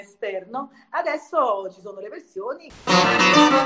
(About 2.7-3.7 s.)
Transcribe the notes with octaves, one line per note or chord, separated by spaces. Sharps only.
F3 F#3 B3
A2
F#3 B3
B3 D4 D5
C4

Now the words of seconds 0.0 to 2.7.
esterno. Adesso ci sono le versioni